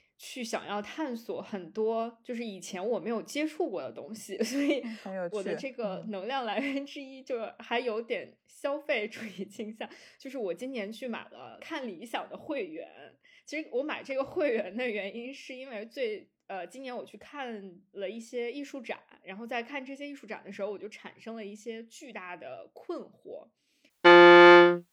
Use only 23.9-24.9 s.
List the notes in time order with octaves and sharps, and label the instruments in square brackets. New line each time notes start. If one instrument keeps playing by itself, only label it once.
[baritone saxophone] F3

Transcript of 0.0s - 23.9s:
去想要探索很多就是以前我没有接触过的东西， 所以我的这个能量来源之一就是还有点消费主义倾向。就是我今年去买了看理想的会员，其实我买这个会员的原因是因为最呃今年我去看了一些艺术展，然后在看这些艺术展的时候，我就产生了一些巨大的困惑。